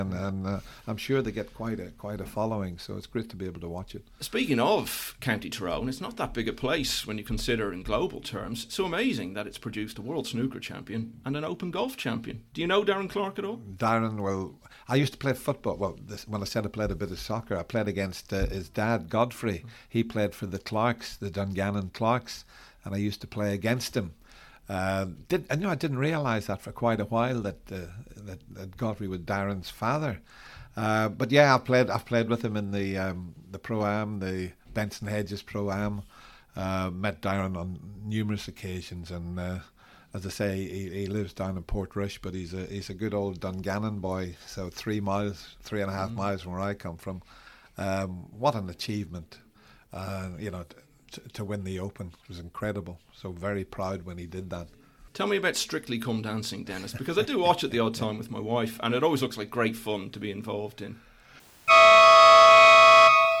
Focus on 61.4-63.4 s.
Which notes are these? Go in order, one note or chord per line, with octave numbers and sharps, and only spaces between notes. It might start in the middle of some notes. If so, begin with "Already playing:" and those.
E5 C#6 D#6